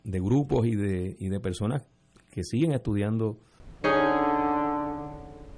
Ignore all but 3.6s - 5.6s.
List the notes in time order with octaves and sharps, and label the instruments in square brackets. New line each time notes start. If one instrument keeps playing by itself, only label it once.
[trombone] D3 [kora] C#4 D#4 G#4